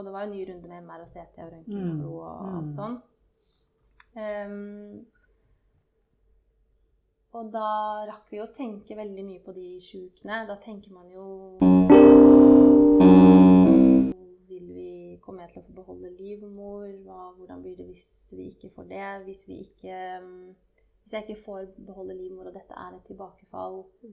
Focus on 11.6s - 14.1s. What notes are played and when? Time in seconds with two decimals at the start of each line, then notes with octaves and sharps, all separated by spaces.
11.61 F#2
11.90 C3 D4 G4 A#4
13.00 F#2
13.65 C2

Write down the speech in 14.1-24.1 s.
vil vi, komme til å få beholde livmor? Hva, hvordan blir det hvis vi ikke får det? Hvis, vi ikke, mm, hvis jeg ikke får beholde livmor, og dette er et tilbakefall,